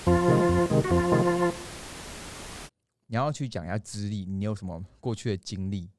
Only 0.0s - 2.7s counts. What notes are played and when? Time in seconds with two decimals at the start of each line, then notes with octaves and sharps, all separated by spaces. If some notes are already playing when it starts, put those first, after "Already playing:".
0.07 F2 F3 F4
0.28 C3 D#3 G#3
0.49 F2
0.70 C3 D#3 G#3
0.84 F#4
0.90 F2 F3 F4
1.12 C3 D#3 G#3